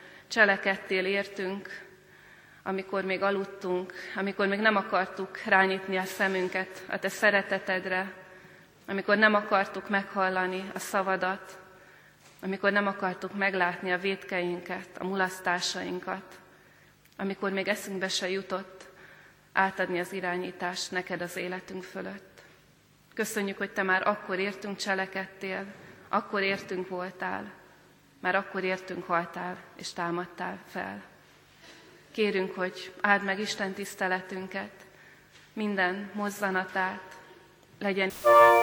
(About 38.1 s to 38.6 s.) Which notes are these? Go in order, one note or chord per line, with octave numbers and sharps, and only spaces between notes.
F4 A#4 D5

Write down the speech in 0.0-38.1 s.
cselekedtél értünk, amikor még aludtunk, amikor még nem akartuk rányitni a szemünket a Te szeretetedre, amikor nem akartuk meghallani a szavadat, amikor nem akartuk meglátni a védkeinket, a mulasztásainkat, amikor még eszünkbe se jutott átadni az irányítást neked az életünk fölött. Köszönjük, hogy Te már akkor értünk cselekedtél, akkor értünk voltál, már akkor értünk haltál és támadtál fel. Kérünk, hogy áld meg Isten tiszteletünket, minden mozzanatát, legyen